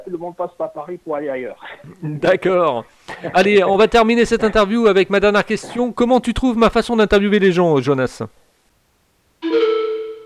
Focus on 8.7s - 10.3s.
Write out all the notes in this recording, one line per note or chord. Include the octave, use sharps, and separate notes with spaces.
E4
A#4
A4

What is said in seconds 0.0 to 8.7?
Tout le monde passe par Paris pour aller ailleurs. D'accord. Allez, on va terminer cette interview avec ma dernière question. Comment tu trouves ma façon d'interviewer les gens, Jonas?